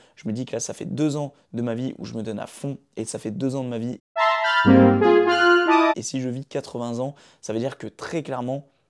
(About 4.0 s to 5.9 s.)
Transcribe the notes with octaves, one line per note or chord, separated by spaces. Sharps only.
E5 A5 A#5 C6
B5 F6 G6 A6
G#2 G3 A#3 C4
F4 G#4
F4 F6 F#6
E4 D#5 A5 D6 D#6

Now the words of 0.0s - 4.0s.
Je me dis que là, ça fait deux ans de ma vie où je me donne à fond et ça fait deux ans de ma vie.